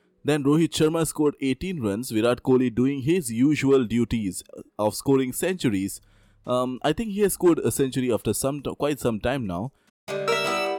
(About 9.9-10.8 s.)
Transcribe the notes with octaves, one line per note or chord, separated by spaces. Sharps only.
D3 G3 G#3
A#4 E5 E6
G3 B3 E4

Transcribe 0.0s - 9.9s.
Then Rohit Sharma scored 18 runs. Virat Kohli doing his usual duties of scoring centuries. Um, I think he has scored a century after some t- quite some time now.